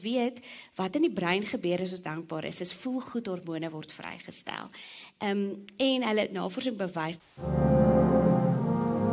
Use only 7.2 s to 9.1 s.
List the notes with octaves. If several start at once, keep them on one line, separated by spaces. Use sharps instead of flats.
D2 C3 F3 G#3 C4
G#2 F3 A#3